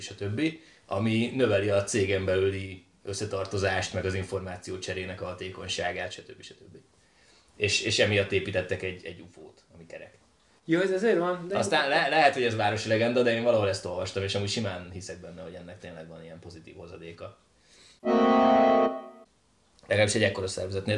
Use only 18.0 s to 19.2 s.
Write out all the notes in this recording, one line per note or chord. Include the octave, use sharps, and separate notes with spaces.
A3 A#3 C4 F#4 D#5 E5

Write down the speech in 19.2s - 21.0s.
Legalábbis egy ekkora szervezetnél.